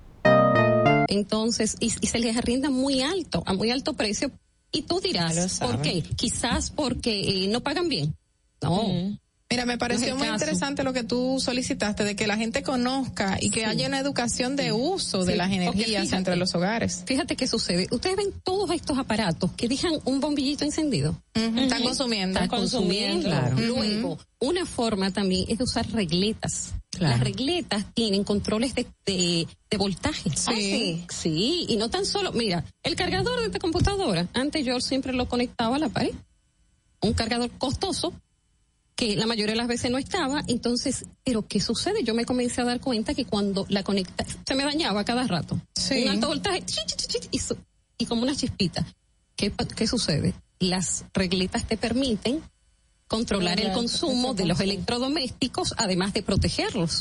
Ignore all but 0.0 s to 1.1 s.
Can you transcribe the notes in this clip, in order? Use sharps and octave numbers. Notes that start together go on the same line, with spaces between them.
C3 G3 A#3 D#5
A#2 A3 D#5
D3 A3 F5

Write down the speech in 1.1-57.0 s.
Entonces, y, y se les arrienda muy alto, a muy alto precio. Y tú dirás. ¿por qué? Quizás porque eh, no pagan bien. No. Mira, me pareció muy caso. interesante lo que tú solicitaste de que la gente conozca y que haya una educación de uso de Sí, las energías fíjate, entre los hogares. Fíjate qué sucede. Ustedes ven todos estos aparatos que dejan un bombillito encendido. Están consumiendo. Está consumiendo. Claro. Luego, una forma también es de usar regletas. Claro. Las regletas tienen controles de, de, de voltaje. Sí. sí. Sí, y no tan solo, mira, el cargador de esta computadora, antes yo siempre lo conectaba a la pared. Un cargador costoso que la mayoría de las veces no estaba, entonces, pero ¿qué sucede? Yo me comencé a dar cuenta que cuando la conecta, se me dañaba cada rato. Sí. Un alto voltaje, y, y como una chispita. ¿Qué, ¿Qué sucede? Las regletas te permiten controlar el consumo de los electrodomésticos, además de protegerlos.